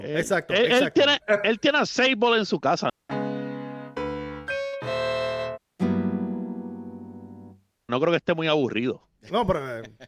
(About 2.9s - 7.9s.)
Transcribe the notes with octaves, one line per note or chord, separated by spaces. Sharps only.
C#3 G#3 B3
D2 B4
C#5 G6 D#7
D#1 C5 E5
G2 F#3 G3 A#3 B3 E4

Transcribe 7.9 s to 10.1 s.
No creo que esté muy aburrido. No, pero eh,